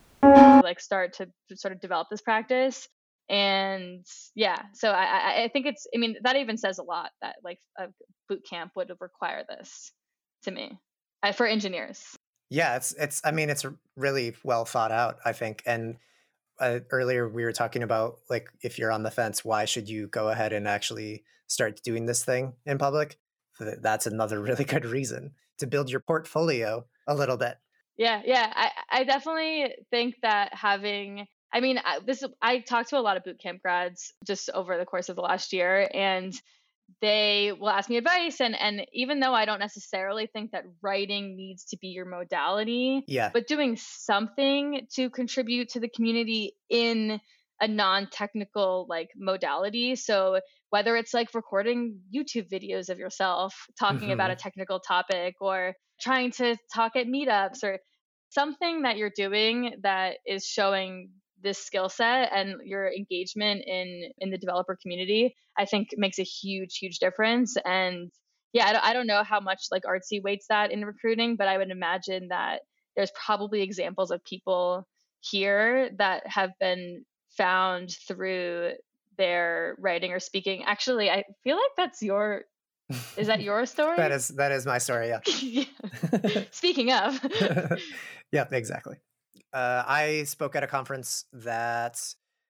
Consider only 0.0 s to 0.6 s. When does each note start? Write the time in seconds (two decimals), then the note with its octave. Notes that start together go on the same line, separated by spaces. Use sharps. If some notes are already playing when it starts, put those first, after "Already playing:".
0.23 C#4
0.36 C4